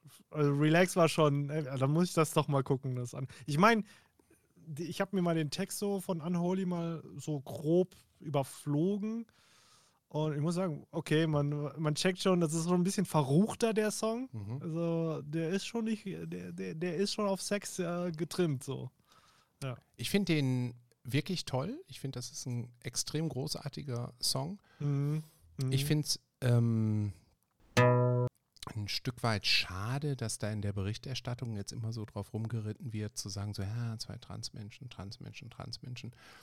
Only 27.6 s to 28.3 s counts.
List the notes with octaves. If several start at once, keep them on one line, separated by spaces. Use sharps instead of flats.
B2